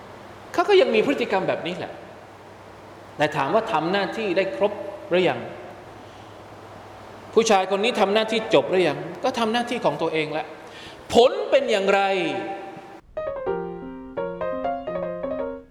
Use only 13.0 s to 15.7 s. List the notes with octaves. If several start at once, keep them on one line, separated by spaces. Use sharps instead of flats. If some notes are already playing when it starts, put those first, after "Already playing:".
D#5
C#5
C5
F3 G4 A#4
C4
F3 A#4 C#5
C5 D#5
C4
C#5 F5
F3 D#5
C#5
C5 D#5
C4 C#5
D#5
A#4 C#5